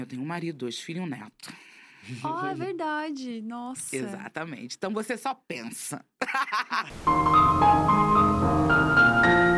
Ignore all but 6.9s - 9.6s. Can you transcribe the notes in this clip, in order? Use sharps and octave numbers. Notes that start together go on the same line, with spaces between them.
D#2 C6
C6
F1 D#6
D#3 G#5
G#3 C6
F1 D#6
D#2
C2 F6
A#2 F6
F3 A#6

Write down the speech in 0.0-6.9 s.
Eu tenho um marido, dois filhos e um neto. Ah, é verdade. Nossa. Exatamente. Então você só pensa